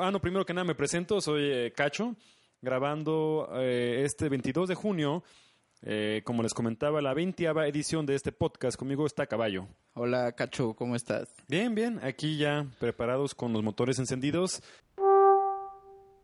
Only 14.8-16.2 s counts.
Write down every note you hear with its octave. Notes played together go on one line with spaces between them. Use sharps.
G4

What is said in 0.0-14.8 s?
Ah, no, primero que nada me presento. Soy eh, Cacho, grabando eh, este 22 de junio. eh, como les comentaba, la 20 edición de este podcast. Conmigo está Caballo. Hola, Cacho, ¿cómo estás? Bien, bien, aquí ya preparados con los motores encendidos